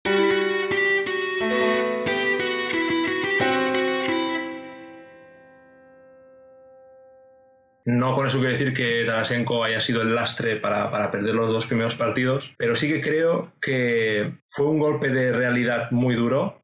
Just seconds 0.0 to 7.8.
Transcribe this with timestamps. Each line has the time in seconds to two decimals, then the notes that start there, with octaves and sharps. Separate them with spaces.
0.06 G3 F#4
0.18 E4
0.31 F#4
0.72 G4
1.07 F#4
1.40 A3
1.51 B3
1.61 A3
2.07 B3 G4
2.40 F#4
2.74 E4
2.90 E4
3.08 F#4
3.24 G4
3.41 C4 F#4
3.75 F#4
4.09 E4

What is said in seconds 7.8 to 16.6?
No con eso quiero decir que Tarasenko haya sido el lastre para, para perder los dos primeros partidos, pero sí que creo que fue un golpe de realidad muy duro.